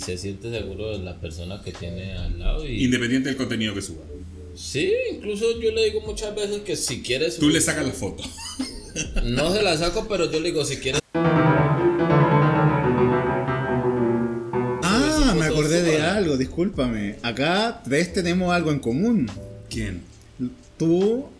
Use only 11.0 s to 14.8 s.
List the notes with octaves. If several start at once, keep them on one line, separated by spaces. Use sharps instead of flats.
E3
D#3
C3
C#3
D3
F3
E3
D3
C#3
D3
D#3
D3
C#3
B2
B2
C3
C#3
C3
B2
B2
A#2
B2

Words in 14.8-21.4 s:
subir Ah, me acordé de algo, discúlpame. Acá tres tenemos algo en común. ¿Quién? Tú,